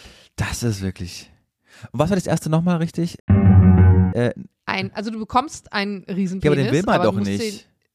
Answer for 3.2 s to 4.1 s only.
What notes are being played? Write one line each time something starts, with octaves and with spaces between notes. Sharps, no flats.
G2
F#2
F#2
F#2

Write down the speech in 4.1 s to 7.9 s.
Äh, Ein, also du bekommst einen Riesenpenis. ja, aber den will man doch nicht.